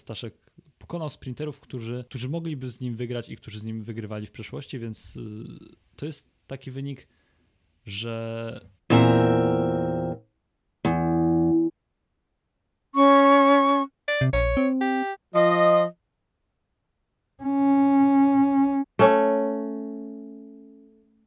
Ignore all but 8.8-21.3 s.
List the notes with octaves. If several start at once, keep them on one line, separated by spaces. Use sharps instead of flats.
E2 A#2 C4 A#4 E5
E2
C#4 C#6
D5
C3
A#1 C#5
C4
G4
F3 D#5
C#4
A3 C#4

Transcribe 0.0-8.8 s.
Staszek pokonał sprinterów, którzy, którzy mogliby z nim wygrać i którzy z nim wygrywali w przeszłości, więc e, to jest taki wynik, że